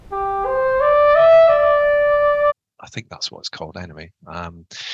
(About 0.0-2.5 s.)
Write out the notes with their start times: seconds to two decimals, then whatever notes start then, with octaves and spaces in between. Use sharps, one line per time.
0.12 G4
0.45 C5
0.81 D5
1.15 E5
1.49 D5